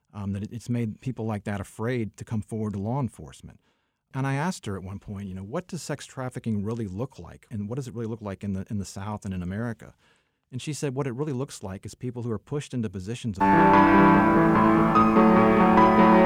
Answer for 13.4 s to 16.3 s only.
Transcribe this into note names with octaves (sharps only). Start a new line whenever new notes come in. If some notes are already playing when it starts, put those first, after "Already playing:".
Already playing: G2 A5
E3 G3
G2 B5
E3 G3
A2
E3 A3
A2 C6
E3 A3
A2 D#6
F#3 A3
A2
F#3 A3
A2 B5
F#3 A3